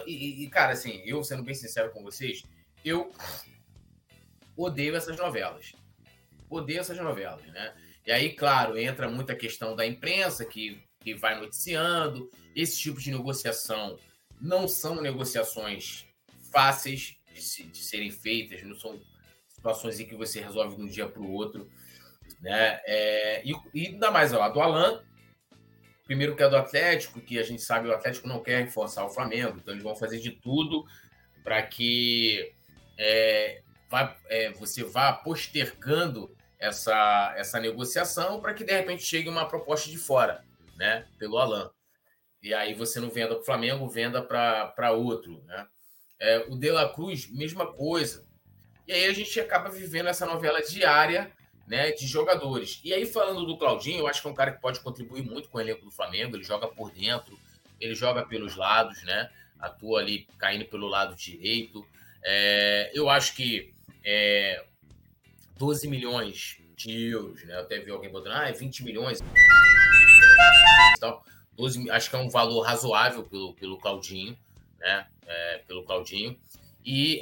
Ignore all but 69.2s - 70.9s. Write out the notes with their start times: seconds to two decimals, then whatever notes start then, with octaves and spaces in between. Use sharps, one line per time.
69.36 B6
69.49 F6
69.63 B6
69.76 G6
69.92 E7
70.07 E7
70.21 G6
70.38 F5
70.52 F7
70.65 A5
70.78 B5